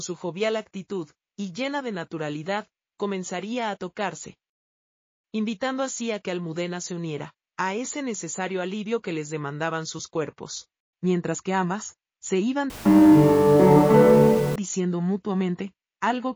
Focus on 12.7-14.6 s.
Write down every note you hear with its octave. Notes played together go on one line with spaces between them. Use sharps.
G2 D#4
D3
F#3
A3 B4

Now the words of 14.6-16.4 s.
diciendo mutuamente, algo